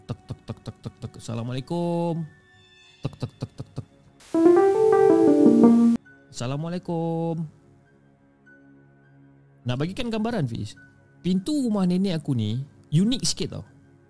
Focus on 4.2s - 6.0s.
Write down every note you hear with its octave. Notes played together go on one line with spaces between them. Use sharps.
E4
F4
G4
A4
G4
E4
D4
A#3
A#3